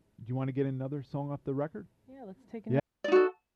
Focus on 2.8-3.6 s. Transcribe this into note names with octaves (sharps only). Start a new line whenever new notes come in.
D#4 F#4 A4 D5